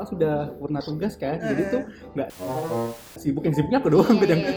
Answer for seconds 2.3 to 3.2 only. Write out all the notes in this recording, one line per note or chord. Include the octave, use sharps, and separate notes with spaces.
F#2
C3
D#3
E3
A#2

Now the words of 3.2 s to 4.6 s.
sibuk yang sibuknya aku doang Iya, gitu yang iya,